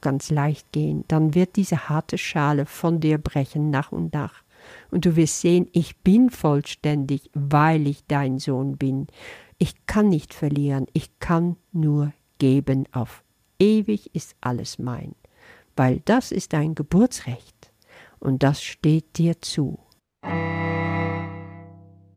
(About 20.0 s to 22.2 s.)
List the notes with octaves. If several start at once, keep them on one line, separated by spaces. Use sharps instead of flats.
G2 E3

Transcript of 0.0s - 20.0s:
ganz leicht gehen. Dann wird diese harte Schale von dir brechen nach und nach. Und du wirst sehen, ich bin vollständig, weil ich dein Sohn bin. Ich kann nicht verlieren, ich kann nur geben. Auf ewig ist alles mein, weil das ist dein Geburtsrecht. Und das steht dir zu.